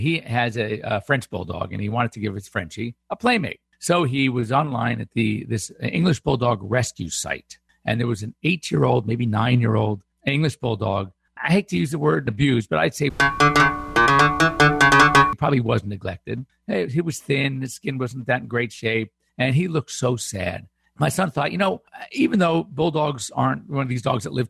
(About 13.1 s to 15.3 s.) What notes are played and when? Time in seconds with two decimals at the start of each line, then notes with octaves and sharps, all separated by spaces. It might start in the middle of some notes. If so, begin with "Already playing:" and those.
13.20 C#3
13.40 D3
13.56 D3
13.60 C#3
13.96 A#2
14.08 C#3
14.19 D3
14.40 E3
14.60 D3
14.81 C#3
14.92 C#3
15.00 D3
15.15 C#3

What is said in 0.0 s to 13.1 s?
He has a, a French bulldog and he wanted to give his Frenchie a playmate. So he was online at the this English bulldog rescue site and there was an 8-year-old, maybe 9-year-old English bulldog I hate to use the word abused, but I'd say